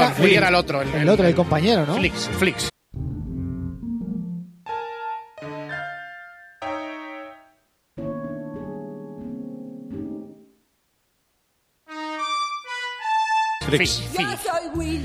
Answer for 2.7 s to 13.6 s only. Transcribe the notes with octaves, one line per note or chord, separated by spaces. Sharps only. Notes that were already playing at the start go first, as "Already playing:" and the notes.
D#1 C3 D#3
G#1 D#2 A2 D4
F#1 B1 F2 C3
A#3
F#3 G#3 A#3
F3
A#4 G#5 A5
D3 D#5
F5 G6 A6
D#4 C#5 E5 G5 A#5 D#6
D#3 A#3 B3 C#4 E4 C#5
D4
G3 G#4
A#3 C4
A3 C#4 D#4 G4
D#4
D6
B4
A5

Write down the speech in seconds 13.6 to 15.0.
Flix. Willy.